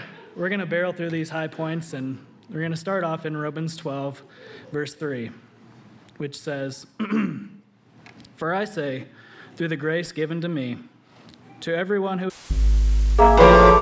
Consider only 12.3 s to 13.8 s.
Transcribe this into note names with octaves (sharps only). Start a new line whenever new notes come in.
G#1
A#3 G#4 E5
A2 F3 B4 C#5 D5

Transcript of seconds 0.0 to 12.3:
to we're going to barrel through these high points and we're going to start off in Romans 12 verse 3, which says, "For I say, through the grace given to me, to everyone who